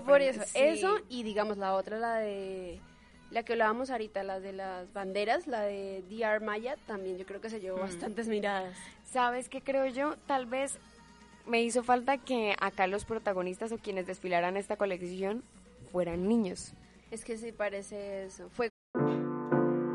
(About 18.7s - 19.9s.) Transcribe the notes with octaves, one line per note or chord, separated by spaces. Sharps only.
D3 F3 B3
D3 F3 B3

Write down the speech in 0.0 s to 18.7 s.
por eso. Sí. Eso y digamos la otra, la de... La que hablábamos ahorita, la de las banderas, la de DR Maya, también yo creo que se Mm. llevó bastantes miradas. ¿Sabes qué creo yo? Tal vez me hizo falta que acá los protagonistas o quienes desfilaran esta colección fueran niños. Es que sí parece eso. Fue